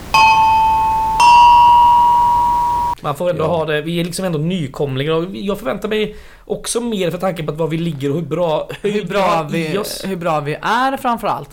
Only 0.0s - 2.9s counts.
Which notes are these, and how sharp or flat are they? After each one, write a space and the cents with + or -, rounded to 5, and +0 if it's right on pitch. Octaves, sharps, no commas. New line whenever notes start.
A5 +10 C#6 -45
A#5 +45 C#6 +0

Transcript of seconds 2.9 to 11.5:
Man får ändå Ja. ha det. Vi är liksom ändå nykomlingar och jag förväntar mig också mer för tanke på att var vi ligger och hur bra, Hur bra, i vi, oss. hur bra vi är framförallt.